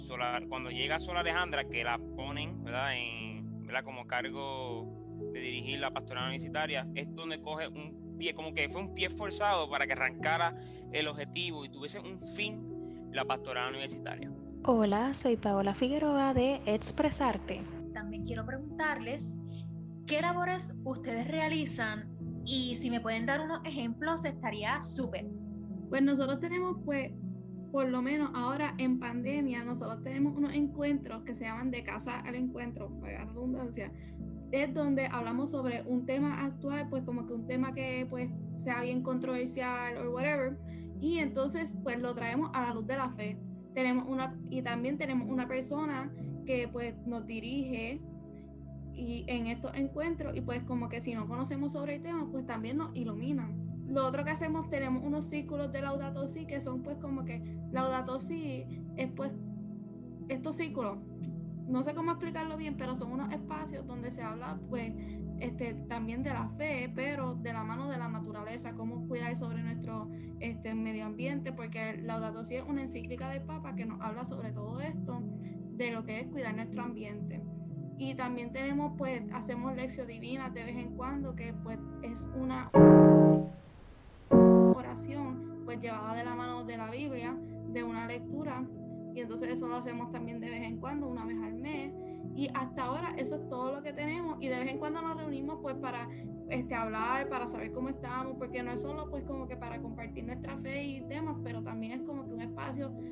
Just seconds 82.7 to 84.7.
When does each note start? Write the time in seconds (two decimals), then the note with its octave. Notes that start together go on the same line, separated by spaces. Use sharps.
82.74 D#3 F#3 D#4 G#4 C#5
84.31 F#3 A#3 F#4 A#4 C#5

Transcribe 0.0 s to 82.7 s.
Cuando llega Sola Alejandra, que la ponen, ¿verdad? En, ¿verdad? Como cargo de dirigir la pastoral universitaria, es donde coge un pie, como que fue un pie forzado para que arrancara el objetivo y tuviese un fin la pastoral universitaria. Hola, soy Paola Figueroa de Expresarte. También quiero preguntarles qué labores ustedes realizan y si me pueden dar unos ejemplos estaría súper. Pues nosotros tenemos pues por lo menos ahora en pandemia, nosotros tenemos unos encuentros que se llaman de casa al encuentro, para la redundancia, es donde hablamos sobre un tema actual, pues como que un tema que pues sea bien controversial o whatever, y entonces pues lo traemos a la luz de la fe. Tenemos una, y también tenemos una persona que pues nos dirige y en estos encuentros y pues como que si no conocemos sobre el tema, pues también nos iluminan. Lo otro que hacemos, tenemos unos círculos de Laudato Si que son pues como que Laudato Si es pues estos círculos no sé cómo explicarlo bien, pero son unos espacios donde se habla pues este, también de la fe, pero de la mano de la naturaleza, cómo cuidar sobre nuestro este, medio ambiente, porque Laudato Si es una encíclica del Papa que nos habla sobre todo esto, de lo que es cuidar nuestro ambiente. Y también tenemos, pues, hacemos lección divina de vez en cuando, que pues es una